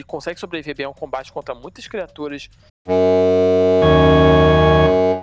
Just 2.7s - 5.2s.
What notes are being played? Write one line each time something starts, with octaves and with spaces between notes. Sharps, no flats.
F#2
D#2 C#4 G#5